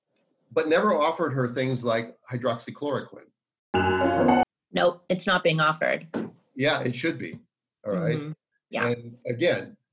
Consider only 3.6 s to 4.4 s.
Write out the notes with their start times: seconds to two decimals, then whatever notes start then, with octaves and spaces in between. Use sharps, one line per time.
3.74 F#2 G#5 F#6 E7 F7
4.01 C#4 F4
4.17 D#3 B3 C5 C#5
4.28 F#5 G#5 A5